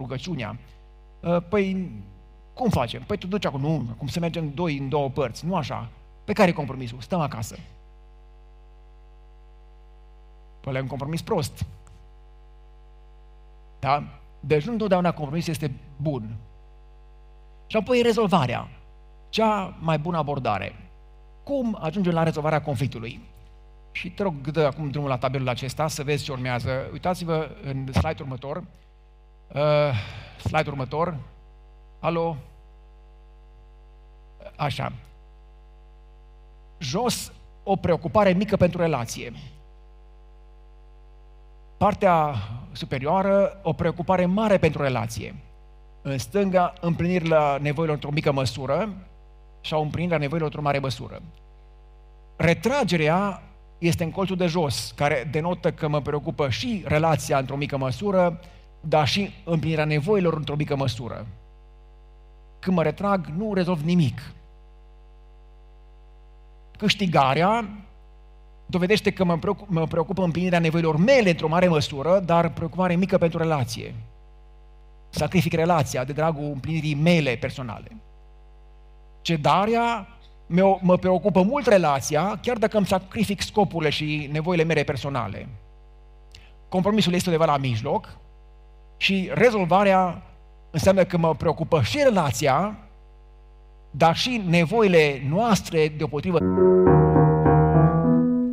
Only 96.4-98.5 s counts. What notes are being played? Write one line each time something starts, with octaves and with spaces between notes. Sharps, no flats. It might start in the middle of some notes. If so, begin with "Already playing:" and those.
Already playing: F#2
F#3
D#2
D#2
D#2
E3
B3